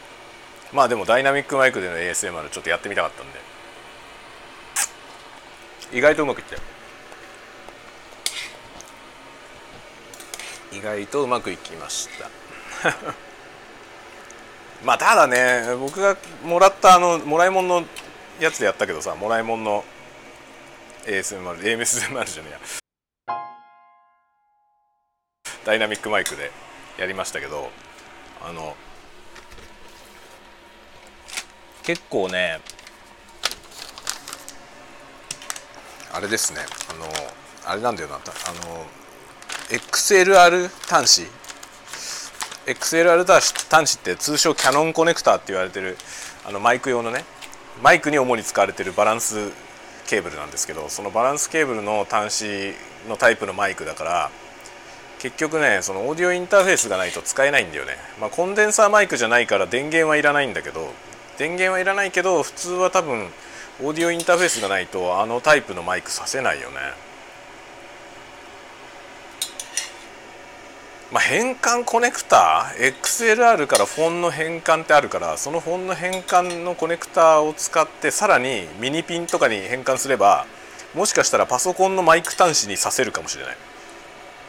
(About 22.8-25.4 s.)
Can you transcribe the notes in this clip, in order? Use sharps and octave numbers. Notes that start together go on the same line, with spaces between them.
F5 G#5 C6